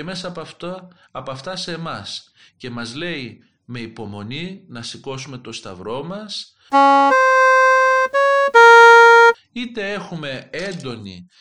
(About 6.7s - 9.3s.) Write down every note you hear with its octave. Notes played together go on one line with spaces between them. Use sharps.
C#4
C5
C#5
A#4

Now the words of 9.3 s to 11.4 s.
είτε έχουμε έντονη